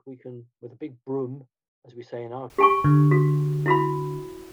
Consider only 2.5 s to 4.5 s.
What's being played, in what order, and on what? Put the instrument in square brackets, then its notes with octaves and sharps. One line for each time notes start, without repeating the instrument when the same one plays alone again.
[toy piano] G4 G#5 C#6
[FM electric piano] D3
[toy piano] F#4
E4 F#4 B5